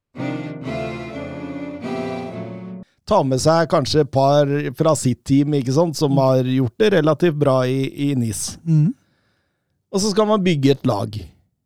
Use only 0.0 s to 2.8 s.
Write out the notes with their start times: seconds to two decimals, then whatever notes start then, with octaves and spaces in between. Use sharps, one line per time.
0.15 C3 D#3 F3 D4
0.62 D2 C3 E3 A3 F4 E5
1.12 F2 C#3 D4
1.81 F2 A#2 C#3 B3 G4 E5
2.30 A#2 C#3 F#3 A3